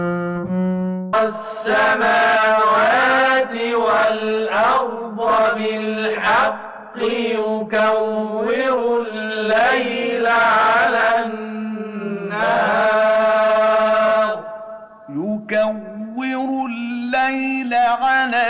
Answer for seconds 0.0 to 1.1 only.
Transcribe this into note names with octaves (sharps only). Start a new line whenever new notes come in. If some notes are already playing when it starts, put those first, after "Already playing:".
Already playing: F3
F#3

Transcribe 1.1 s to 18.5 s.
السماوات والأرض بالحق يكور الليل على النهار. يكور الليل على